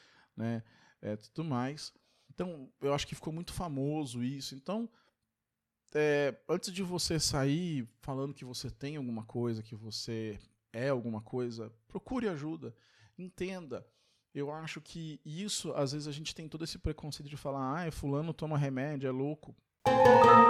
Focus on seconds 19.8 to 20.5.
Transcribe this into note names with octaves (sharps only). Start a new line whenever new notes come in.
C4 G#5
A5
B3
A#5
A#3 D#6
E6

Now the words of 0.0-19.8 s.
né? É, tudo mais. Então, eu acho que ficou muito famoso isso. Então, é, antes de você sair falando que você tem alguma coisa, que você é alguma coisa, procure ajuda, entenda. Eu acho que isso, às vezes a gente tem todo esse preconceito de falar, ah, fulano toma remédio, é louco.